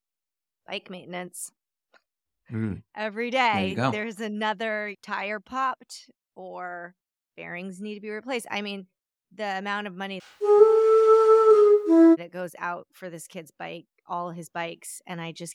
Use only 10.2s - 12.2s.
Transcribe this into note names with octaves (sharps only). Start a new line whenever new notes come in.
G#4
A4
G#4
E4